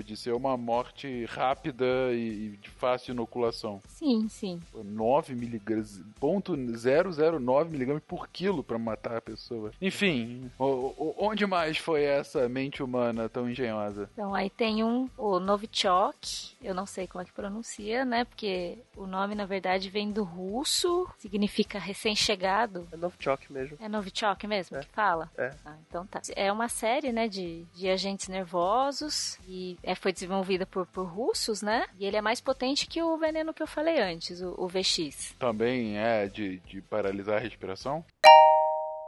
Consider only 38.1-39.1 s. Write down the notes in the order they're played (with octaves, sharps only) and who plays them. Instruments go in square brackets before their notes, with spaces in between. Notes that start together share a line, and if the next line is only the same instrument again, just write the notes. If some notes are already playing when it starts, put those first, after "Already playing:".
[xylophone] D#5 G5 A#5